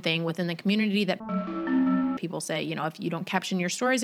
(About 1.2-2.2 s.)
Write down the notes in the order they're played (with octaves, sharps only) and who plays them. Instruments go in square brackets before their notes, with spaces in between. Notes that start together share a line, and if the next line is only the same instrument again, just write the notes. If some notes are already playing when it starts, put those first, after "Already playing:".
Already playing: [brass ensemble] A3
[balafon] F#3
[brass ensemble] C#4 [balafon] E4
[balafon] C4
F#3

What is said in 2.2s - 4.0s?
people say, you know, if you don't caption your stories,